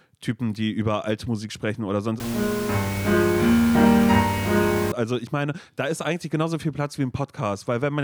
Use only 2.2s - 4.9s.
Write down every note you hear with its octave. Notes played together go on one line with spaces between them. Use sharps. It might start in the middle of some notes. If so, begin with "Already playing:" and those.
Already playing: A#2
G#3
G2
F3 G#3
D#2
D#3 G3 A#3
G2 A#5
F3 G#3